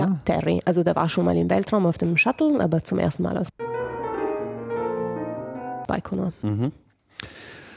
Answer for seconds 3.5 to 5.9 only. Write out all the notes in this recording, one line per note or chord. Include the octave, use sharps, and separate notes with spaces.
B2 A#4
B4
C2
A#4
C#4 A4
G4
D#4 G#4
A#2
A#3
A#4
F3 A4
A#2
D#4
C3
B3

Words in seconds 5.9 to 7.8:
Baikonur. Mhm.